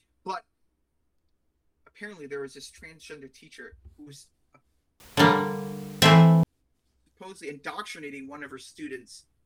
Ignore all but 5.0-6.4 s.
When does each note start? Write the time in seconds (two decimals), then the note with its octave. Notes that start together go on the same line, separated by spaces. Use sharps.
5.17 D3 G3 A#3
6.02 E3 A3 C4 E5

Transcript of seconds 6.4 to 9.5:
supposedly indoctrinating one of her students